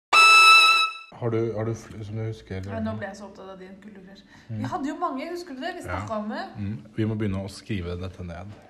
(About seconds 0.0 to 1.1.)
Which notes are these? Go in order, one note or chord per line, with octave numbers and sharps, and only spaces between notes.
E6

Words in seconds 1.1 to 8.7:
Har du, har du som du husker Ja, nå ble jeg så opptatt av din kulturkrasj. Vi hadde jo mange, husker du det? Vi snakka om det. mm, Vi må begynne å skrive dette ned.